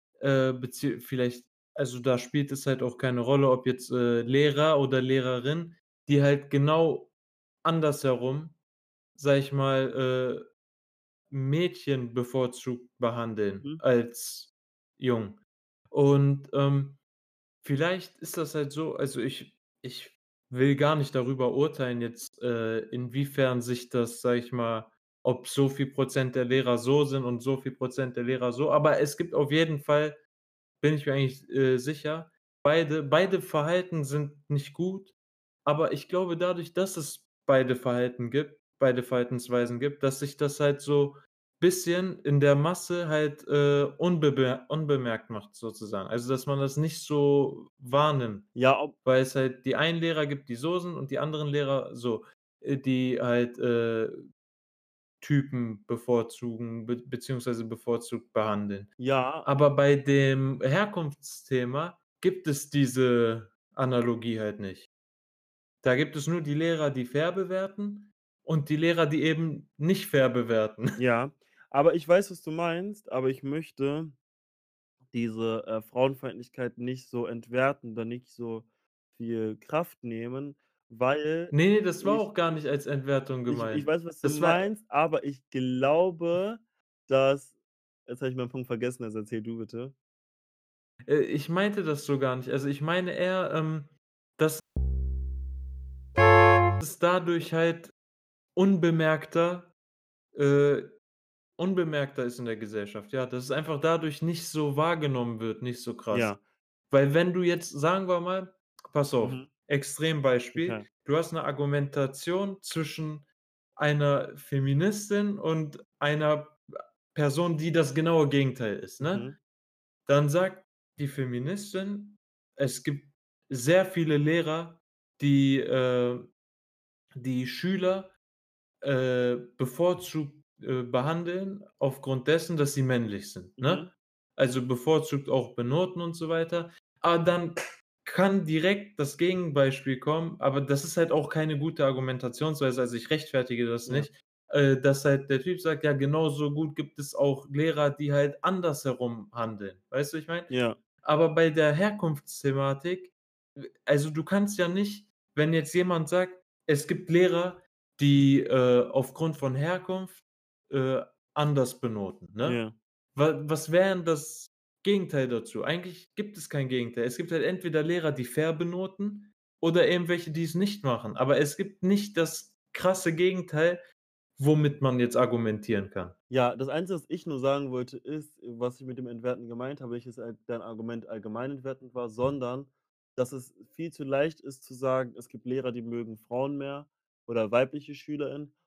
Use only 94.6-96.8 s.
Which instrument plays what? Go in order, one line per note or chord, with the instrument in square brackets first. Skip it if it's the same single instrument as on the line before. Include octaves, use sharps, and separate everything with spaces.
[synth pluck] C2
[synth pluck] G2 G#5 [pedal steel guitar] F4 [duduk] A4 [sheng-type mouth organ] C#5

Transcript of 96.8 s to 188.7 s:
es dadurch halt unbemerkter äh, unbemerkter ist in der Gesellschaft, ja, dass es einfach dadurch nicht so wahrgenommen wird, nicht so krass. Ja. Weil wenn du jetzt sagen wir mal pass auf, Mhm. Extrembeispiel, Okay. du hast 'ne Argumentation zwischen einer Feministin und einer Person, die das genaue Gegenteil ist, ne? Mhm. Dann sagt die Feministin: „Es gibt sehr viele Lehrer, die, äh die Schüler, äh, bevorzugt, äh, behandeln aufgrund dessen, dass sie männlich sind“, Mhm. ne? Also, bevorzugt auch benoten und so weiter. Aber dann kann direkt das Gegenbeispiel kommen, aber das ist halt auch keine gute Argumentationsweise, also, ich rechtfertige das Ja. nicht, äh, dass halt der Typ sagt: „Ja, genauso gut gibt es auch Lehrer, die halt andersherum handeln.“ Weißt du, ich meine? Ja. Aber bei der Herkunftsthematik also, du kannst ja nicht wenn jetzt jemand sagt, es gibt Lehrer, die, äh, aufgrund von Herkunft, äh, anders benoten, ne? Ja. Wa was wäre 'n das Gegenteil dazu? Eigentlich gibt es kein Gegenteil. Es gibt halt entweder Lehrer, die fair benoten oder eben welche, die es nicht machen. Aber es gibt nicht das krasse Gegenteil, womit man jetzt argumentieren kann. Ja, das Einzige, was ich nur sagen wollte, ist, was ich mit dem Entwerten gemeint habe, dass halt dein Argument allgemein entwertend war, sondern dass es viel zu leicht ist zu sagen, es gibt Lehrer, die mögen Frauen mehr oder weibliche SchülerInnen